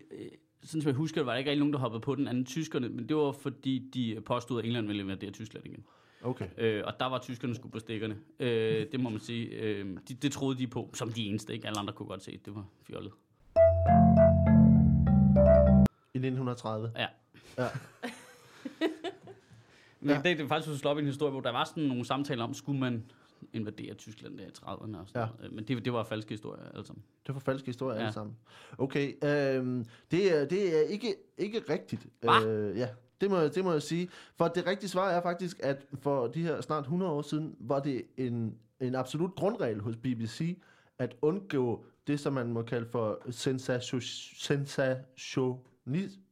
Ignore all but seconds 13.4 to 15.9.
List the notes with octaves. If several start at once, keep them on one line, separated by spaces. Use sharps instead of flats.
F2 E5
C#3 F3 A3 F5
F2 E5
C#3 F3 A3
D2
C#3 G3
D2 D5
E5
D5
C#3 G3